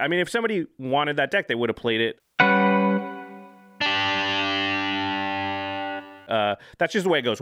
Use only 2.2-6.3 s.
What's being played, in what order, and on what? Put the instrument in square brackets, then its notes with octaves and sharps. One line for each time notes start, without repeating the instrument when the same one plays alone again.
[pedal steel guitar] G3 C#4 B4 F#5
[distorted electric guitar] D4 G4